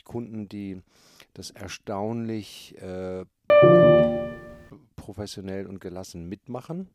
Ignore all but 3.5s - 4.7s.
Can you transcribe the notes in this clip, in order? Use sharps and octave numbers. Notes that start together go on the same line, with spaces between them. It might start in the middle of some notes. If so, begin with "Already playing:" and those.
Already playing: D5
D3 F3
D#2